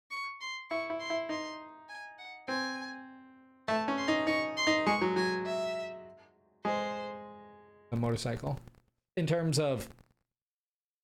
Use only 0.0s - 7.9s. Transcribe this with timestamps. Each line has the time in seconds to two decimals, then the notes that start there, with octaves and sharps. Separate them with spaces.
0.11 C#6
0.41 C6
0.70 E4 C#6
0.90 E4
1.00 C6
1.10 E4
1.29 D#4 C6
1.89 G#5
2.18 F#5
2.48 C4 G#5
3.68 A3 A5
3.88 C#4
3.97 C6
4.08 D#4
4.27 D#4 C#6
4.57 C6
4.67 D#4
4.87 G#3 C#6
5.01 F#3
5.16 F#3 G#5
5.46 E5
6.65 G#3 C5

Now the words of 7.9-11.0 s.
a motorcycle in terms of